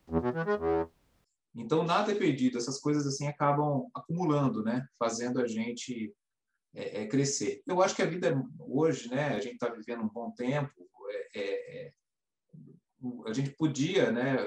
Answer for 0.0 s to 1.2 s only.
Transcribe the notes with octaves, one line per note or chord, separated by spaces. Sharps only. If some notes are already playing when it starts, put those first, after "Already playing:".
E2
B2
E3
G#3
E2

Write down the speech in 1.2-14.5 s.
Então, nada é perdido, essas coisas assim acabam acumulando, né? Fazendo a gente é, é, crescer. Eu acho que a vida hoje, né? A gente está vivendo um bom tempo, é, é, é a gente podia, né?